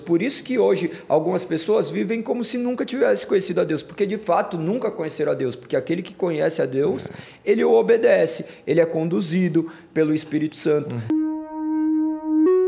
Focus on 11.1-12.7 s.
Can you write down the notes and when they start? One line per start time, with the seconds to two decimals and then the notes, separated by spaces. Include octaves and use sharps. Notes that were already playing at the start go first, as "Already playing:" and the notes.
Already playing: D#4
12.46 F#4